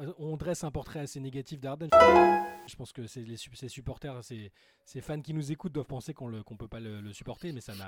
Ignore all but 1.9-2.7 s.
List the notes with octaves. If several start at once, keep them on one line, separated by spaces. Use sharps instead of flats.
E5
B4
F4
G#5